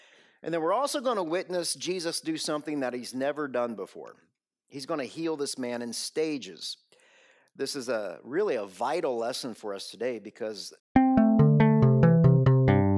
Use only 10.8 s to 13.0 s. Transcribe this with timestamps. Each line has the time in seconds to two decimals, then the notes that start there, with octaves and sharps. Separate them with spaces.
10.96 C4
11.17 A3
11.39 D3
11.60 A3
11.82 C3
12.03 E3
12.24 C3
12.46 C3
12.68 G2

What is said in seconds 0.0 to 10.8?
And then we're also going to witness Jesus do something that He's never done before. He's going to heal this man in stages. This is a really a vital lesson for us today because